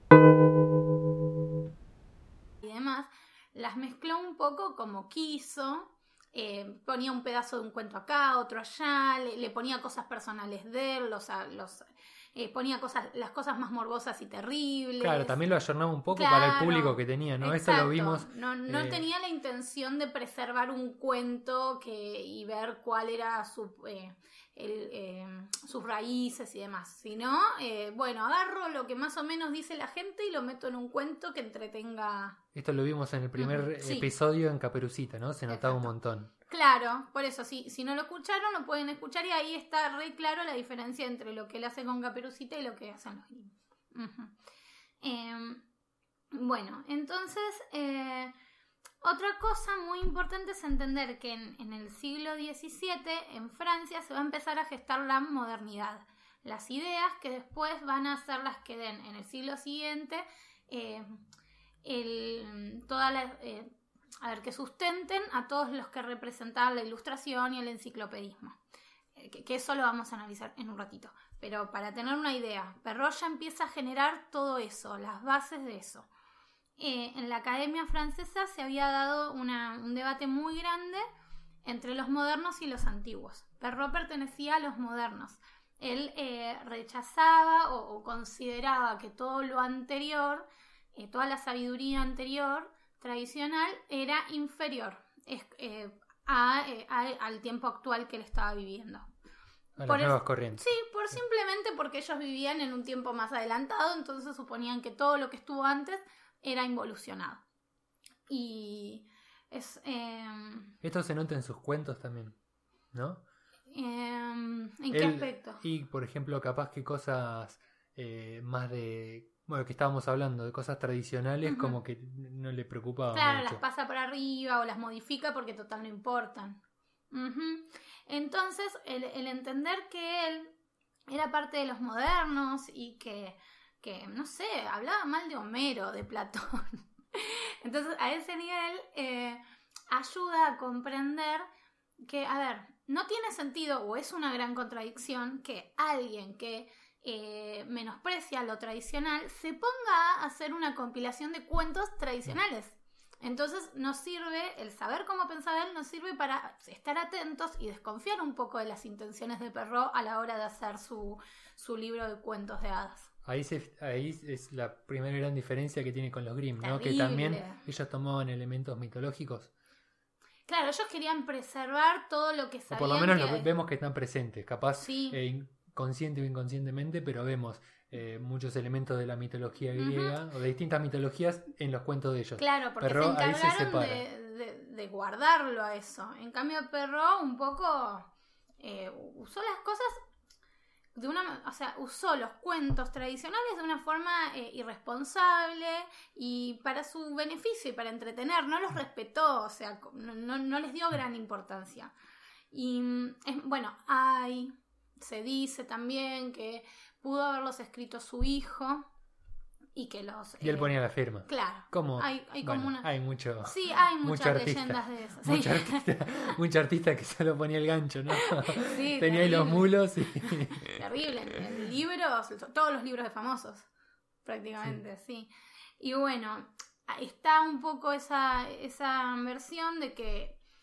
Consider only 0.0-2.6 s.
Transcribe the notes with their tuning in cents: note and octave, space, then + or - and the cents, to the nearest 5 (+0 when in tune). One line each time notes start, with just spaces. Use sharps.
D#3 +0 G#4 +0 B4 +25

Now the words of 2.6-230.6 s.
y demás, las mezcló un poco como quiso. eh, ponía un pedazo de un cuento acá, otro allá, le, ponía cosas personales de él, los, los, eh, ponía cosas, las cosas más morbosas y terribles. Claro, también lo ayornaba un poco para el público que tenía, ¿no? Esto Exacto. lo vimos... No, no eh, tenía la intención de preservar un cuento que, y ver cuál era su, eh, el, eh, sus raíces y demás, sino, eh, bueno, agarro lo que más o menos dice la gente y lo meto en un cuento que entretenga. Esto lo vimos en el primer sí. episodio en Caperucita, ¿no? Se notaba un montón. Claro, por eso, si, si no lo escucharon, lo pueden escuchar y ahí está re claro la diferencia entre lo que él hace con Caperucita y lo que hacen los. Ujú. Em, bueno, entonces, eh, otra cosa muy importante es entender que en, en el siglo XVII en Francia se va a empezar a gestar la modernidad. Las ideas que después van a ser las que den en el siglo siguiente eh, el, toda la, eh, a ver, que sustenten a todos los que representaban la ilustración y el enciclopedismo. Eh, Que, que eso lo vamos a analizar en un ratito. Pero para tener una idea, Perrault ya empieza a generar todo eso, las bases de eso. Eh, en la Academia Francesa se había dado un debate muy grande entre los modernos y los antiguos. Perrault pertenecía a los modernos. Él eh, rechazaba o, o consideraba que todo lo anterior, eh, toda la sabiduría anterior, tradicional, era inferior es- eh, a, eh, a- al tiempo actual que él estaba viviendo. A Por las nuevas corrientes. Sí, por simplemente porque ellos vivían en un tiempo más adelantado, entonces suponían que todo lo que estuvo antes era involucionado. Y es... eh, Esto se nota en sus cuentos también. ¿no? Em, ¿En qué Él- aspecto? Y, por ejemplo, capaz que cosas eh, más de... Bueno, que estábamos hablando, de cosas tradicionales, como que no le preocupaba Claro, mucho. las pasa por arriba o las modifica porque total no importan. Entonces, el, el entender que él era parte de los modernos y que, que, no sé, hablaba mal de Homero, de Platón. Entonces, a ese nivel eh, ayuda a comprender que, a ver, no tiene sentido o es una gran contradicción que alguien que eh, menosprecia lo tradicional se ponga a hacer una compilación de cuentos tradicionales. Entonces nos sirve, el saber cómo pensaba él nos sirve para estar atentos y desconfiar un poco de las intenciones de Perrault a la hora de hacer su, su libro de cuentos de hadas. Ahí, se- ahí es la primera gran diferencia que tiene con los Grimm, ¿no? Que también ellos tomaban elementos mitológicos. Claro, ellos querían preservar todo lo que O sabían por lo menos que- vemos que están presentes, capaz Sí. eh, consciente o inconscientemente, pero vemos eh, muchos elementos de la mitología griega o de distintas mitologías en los cuentos de ellos. Claro, porque Perrault se se encargaron separa. de, de- de guardarlo a eso. En cambio, Perrault un poco eh, usó las cosas de una, o sea, usó los cuentos tradicionales de una forma eh, irresponsable y para su beneficio y para entretener, no los respetó, o sea, no, no- no les dio gran importancia. Y mm, es- bueno, hay, se dice también que pudo haberlos escrito su hijo y que los... Y él eh, ponía la firma. Claro. ¿Cómo? Hay, hay como Bueno, una... hay mucho, Sí, hay muchas artista. leyendas de eso. mucho, Sí. artista, mucho artista que solo ponía el gancho, ¿no? Sí, Tenía ahí los mulos y... Terrible. Libros, todos los libros de famosos, prácticamente, sí. Y bueno, está un poco esa, esa versión de que,